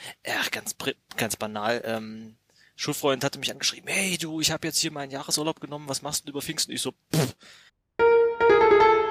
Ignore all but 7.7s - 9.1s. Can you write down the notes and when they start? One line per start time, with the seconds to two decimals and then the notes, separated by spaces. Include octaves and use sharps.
7.99 A#4
8.40 A#4
8.50 G#4
8.61 A4
8.71 G#4
8.80 A4